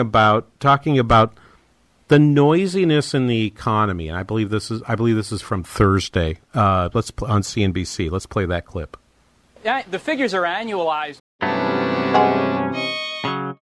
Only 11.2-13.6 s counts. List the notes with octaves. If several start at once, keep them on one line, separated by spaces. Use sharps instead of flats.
G2 C3 E3 F#3 A3 B3 C#4 D4
G#3 G#4 F#5
D#5 C#6
C#3 F#3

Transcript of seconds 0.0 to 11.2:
about talking about the noisiness in the economy, and I believe this is I believe this is from Thursday. Uh, let's pl- on CNBC. Let's play that clip. The figures are annualized,